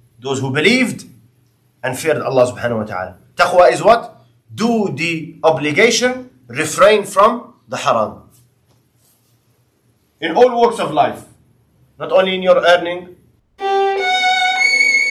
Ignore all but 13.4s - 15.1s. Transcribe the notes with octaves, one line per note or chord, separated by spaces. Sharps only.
G4
F#5
C#7